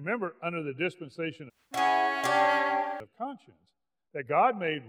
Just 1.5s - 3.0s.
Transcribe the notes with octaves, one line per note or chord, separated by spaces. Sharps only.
C#4 E4 G#4 F#5
D4 G4 G5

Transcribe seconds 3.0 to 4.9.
of conscience that God made